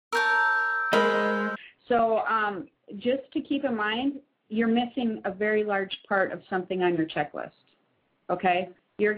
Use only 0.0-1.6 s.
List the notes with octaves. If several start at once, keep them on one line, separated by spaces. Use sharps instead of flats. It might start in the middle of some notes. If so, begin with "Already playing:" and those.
A#4 C#5 A5 E6 G6
G#3 A#4 C5 D#5 B5